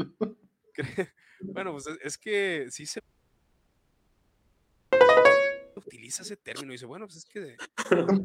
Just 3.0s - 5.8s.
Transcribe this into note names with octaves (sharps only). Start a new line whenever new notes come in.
C5
B4
D#5
B4
C#5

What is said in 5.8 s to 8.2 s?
utiliza ese término. Dice, bueno, pues es que